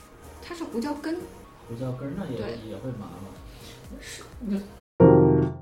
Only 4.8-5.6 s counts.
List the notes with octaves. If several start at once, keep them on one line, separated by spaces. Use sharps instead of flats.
F2 C3 D#3 F#3 A#4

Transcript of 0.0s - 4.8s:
它是胡椒根，胡椒根那也也会麻吗？是那